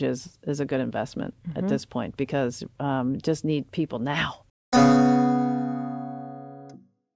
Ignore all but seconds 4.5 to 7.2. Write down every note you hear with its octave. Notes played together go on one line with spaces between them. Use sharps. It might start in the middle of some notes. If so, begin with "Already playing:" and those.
C#3 B3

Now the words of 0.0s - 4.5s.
is is a good investment mm-hmm. at this point because um, just need people now.